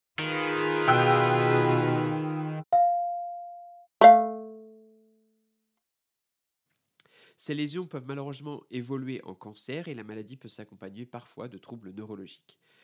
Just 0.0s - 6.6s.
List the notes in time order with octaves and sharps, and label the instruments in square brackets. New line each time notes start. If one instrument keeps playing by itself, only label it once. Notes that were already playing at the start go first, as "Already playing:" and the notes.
[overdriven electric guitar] D#3 [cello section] F4 G#4 B4
[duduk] B2 [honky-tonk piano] G5 E6 F#6
[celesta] F5
[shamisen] A3 F5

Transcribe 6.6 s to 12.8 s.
Ces lésions peuvent malheureusement évoluer en cancer et la maladie peut s'accompagner parfois de troubles neurologiques.